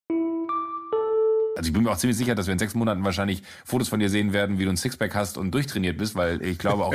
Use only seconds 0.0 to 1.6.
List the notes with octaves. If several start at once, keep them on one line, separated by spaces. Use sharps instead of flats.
E4
D6
A4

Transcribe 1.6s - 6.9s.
Also ich bin mir auch ziemlich sicher, dass wir in sechs Monaten wahrscheinlich Fotos von dir sehen werden, wie du ein Sixpack hast und durchtrainiert bist, weil ich glaube, auch